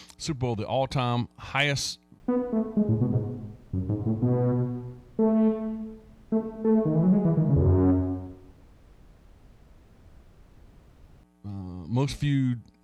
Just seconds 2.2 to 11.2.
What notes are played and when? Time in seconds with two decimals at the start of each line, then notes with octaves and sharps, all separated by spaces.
2.28 B3
2.52 A3
2.77 G#3
2.89 A2
3.01 B2
3.13 G#2
3.73 F#2
3.89 G#2
4.06 A2
4.22 B2
5.19 A3
6.32 A3
6.64 A3
6.85 D#3
6.94 E3
7.04 F#3
7.12 G#3
7.25 E3
7.37 D#3
7.49 C#3
7.56 E2
7.61 F#2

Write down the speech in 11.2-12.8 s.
uh, most viewed